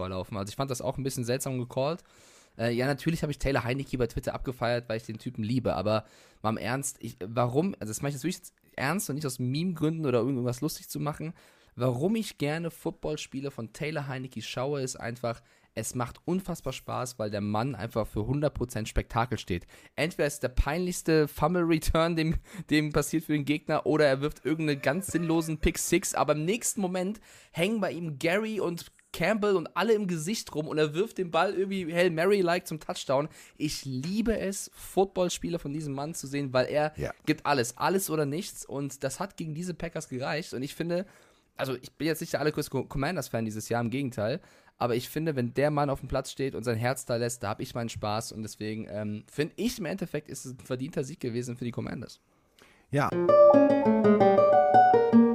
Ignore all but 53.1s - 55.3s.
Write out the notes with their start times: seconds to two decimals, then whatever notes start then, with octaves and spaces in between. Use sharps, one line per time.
53.12 F3
53.29 D5
53.54 C#4
53.70 C#4
53.85 A3
54.04 G#3
54.20 G3
54.38 D5
54.52 F#5
54.74 F#5
54.94 A#4
55.13 A#3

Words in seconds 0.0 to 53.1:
erlaufen. Also ich fand das auch ein bisschen seltsam gecallt. Äh, ja, natürlich habe ich Taylor Heineke bei Twitter abgefeiert, weil ich den Typen liebe, aber mal im Ernst, ich, warum, also das mache ich jetzt wirklich ernst und nicht aus Meme-Gründen oder irgendwas lustig zu machen. Warum ich gerne Footballspiele von Taylor Heineke schaue, ist einfach, es macht unfassbar Spaß, weil der Mann einfach für 100% Spektakel steht. Entweder ist der peinlichste Fumble-Return, dem, dem passiert für den Gegner, oder er wirft irgendeinen ganz sinnlosen Pick-Six, aber im nächsten Moment hängen bei ihm Gary und Campbell und alle im Gesicht rum und er wirft den Ball irgendwie Hail Mary-like zum Touchdown. Ich liebe es, Footballspiele von diesem Mann zu sehen, weil er Ja. gibt alles, alles oder nichts und das hat gegen diese Packers gereicht und ich finde, also ich bin jetzt nicht der allergrößte Co- Commanders-Fan dieses Jahr, im Gegenteil, aber ich finde, wenn der Mann auf dem Platz steht und sein Herz da lässt, da habe ich meinen Spaß und deswegen ähm, finde ich im Endeffekt ist es ein verdienter Sieg gewesen für die Commanders. Ja,